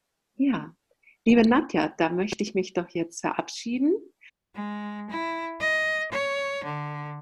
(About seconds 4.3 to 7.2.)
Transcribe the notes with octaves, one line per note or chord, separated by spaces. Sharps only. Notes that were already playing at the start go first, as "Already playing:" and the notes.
G#3
E4
D#5
C#5
D3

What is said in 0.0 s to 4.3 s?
Ja, Liebe Nadja, da möchte ich mich doch jetzt verabschieden.